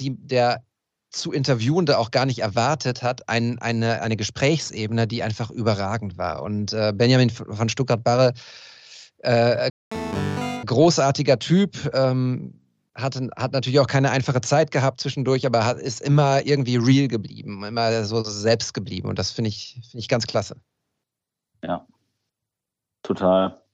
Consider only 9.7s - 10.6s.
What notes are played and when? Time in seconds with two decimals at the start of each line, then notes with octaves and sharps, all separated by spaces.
9.91 E2 A3
10.13 G2 D3
10.37 B3 F5